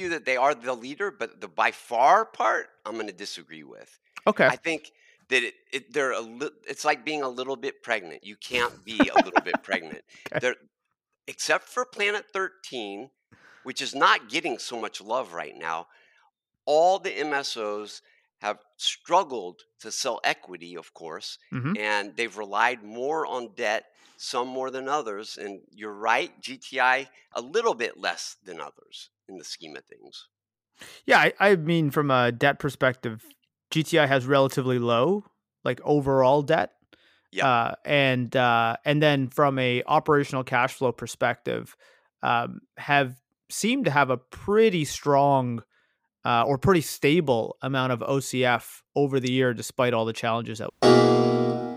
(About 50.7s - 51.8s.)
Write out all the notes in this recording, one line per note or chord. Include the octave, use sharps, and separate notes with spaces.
B2 E3 A#3 B3 G#4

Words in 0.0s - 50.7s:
you that they are the leader, but the by far part, I'm going to disagree with. Okay. I think that it, it they're a li- it's like being a little bit pregnant. You can't be a little bit pregnant. Okay. They're except for Planet 13, which is not getting so much love right now. All the MSOs have struggled to sell equity, of course, hmm and they've relied more on debt, some more than others. And you're right, GTI a little bit less than others in the scheme of things. Yeah, I, I mean, from a debt perspective, GTI has relatively low, like overall debt. Yep. Uh, and uh, and then from a operational cash flow perspective, um, have seemed to have a pretty strong uh, or pretty stable amount of OCF over the year, despite all the challenges that